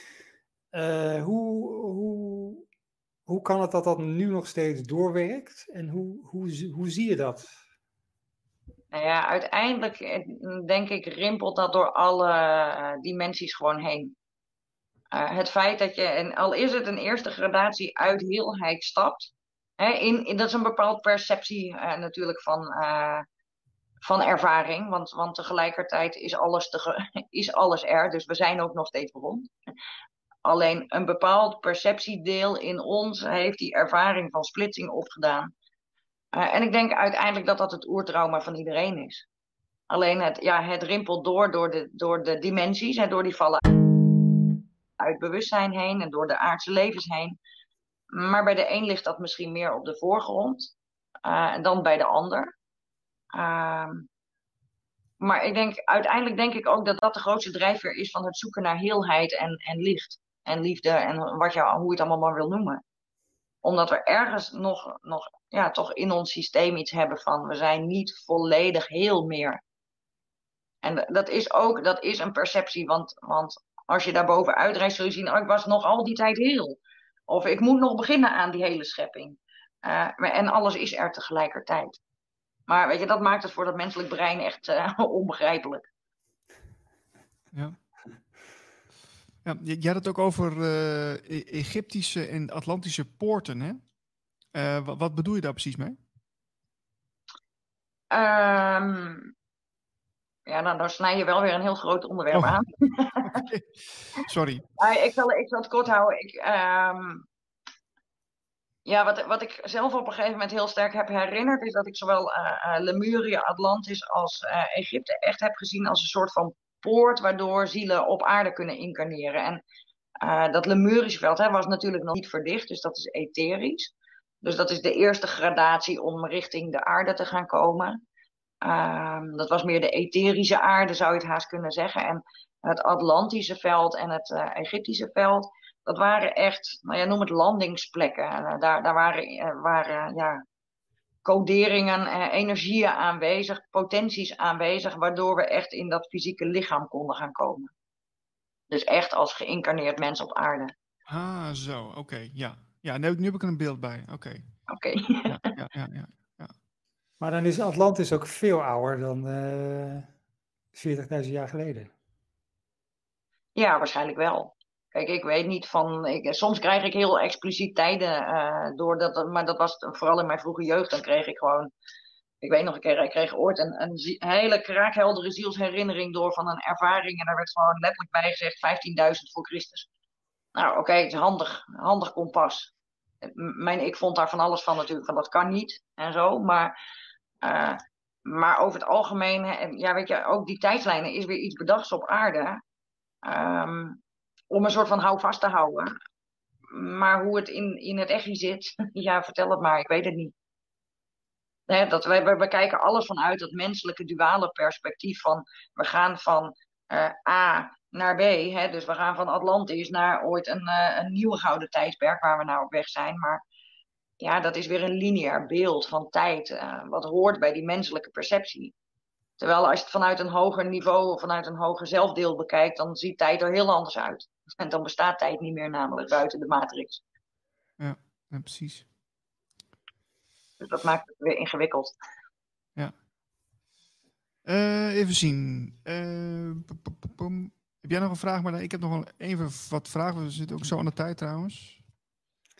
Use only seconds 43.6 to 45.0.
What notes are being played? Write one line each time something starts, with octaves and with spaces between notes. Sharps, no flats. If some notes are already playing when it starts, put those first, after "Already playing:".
D#3 G#3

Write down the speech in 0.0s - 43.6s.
Uh, hoe, hoe, hoe kan het dat dat nu nog steeds doorwerkt en hoe, hoe, hoe zie je dat? Nou ja, uiteindelijk eh, denk ik rimpelt dat door alle dimensies gewoon heen. Het feit dat je, en al is het een eerste gradatie uit heelheid stapt, in, dat is een bepaald perceptie uh, natuurlijk van, uh, van ervaring. Want, want tegelijkertijd is alles, is alles er. Dus we zijn ook nog steeds rond. Alleen een bepaald perceptiedeel in ons heeft die ervaring van splitsing opgedaan. Uh, en ik denk uiteindelijk dat dat het oertrauma van iedereen is. Alleen het, ja, het rimpelt door door de, door de dimensies en door die vallen